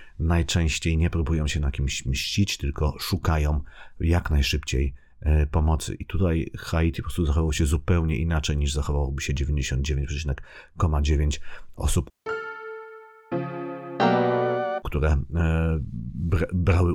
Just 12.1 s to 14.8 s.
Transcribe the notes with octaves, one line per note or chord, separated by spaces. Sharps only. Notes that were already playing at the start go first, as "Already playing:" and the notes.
A4 F6
C#3 F3
B2 F#3 A3 A#3 G4 D5 F#5